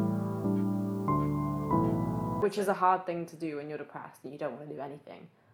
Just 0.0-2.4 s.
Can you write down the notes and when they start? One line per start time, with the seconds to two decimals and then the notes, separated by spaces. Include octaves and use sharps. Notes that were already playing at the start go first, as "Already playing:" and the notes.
Already playing: A2 E3 G3
0.44 A2 G3 D4
1.07 D2 D3 A3 D4 C6
1.71 B1 A2 E3 B5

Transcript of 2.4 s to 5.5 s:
Which it. is a hard thing to do when you're depressed and you don't want to do anything.